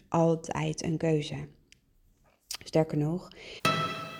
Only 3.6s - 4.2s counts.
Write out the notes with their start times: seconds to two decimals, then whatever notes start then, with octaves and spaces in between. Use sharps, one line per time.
3.65 E5